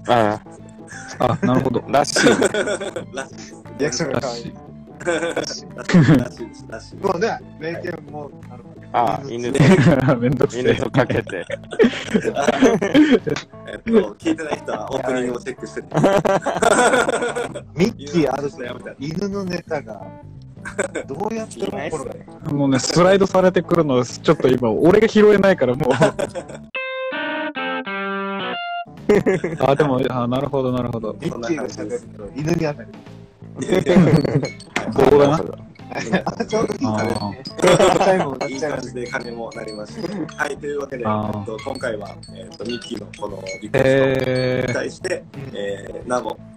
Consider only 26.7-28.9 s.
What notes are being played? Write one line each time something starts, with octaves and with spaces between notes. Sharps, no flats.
C5
D4 D#4
C4 A4
G3
F#3 B3
F5